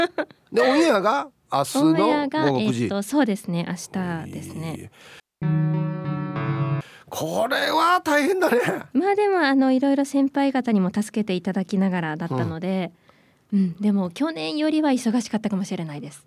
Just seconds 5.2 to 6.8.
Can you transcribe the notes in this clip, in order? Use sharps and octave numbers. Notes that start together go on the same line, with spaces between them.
D#3 F#3
F#3
D3 F#3
A2 C#3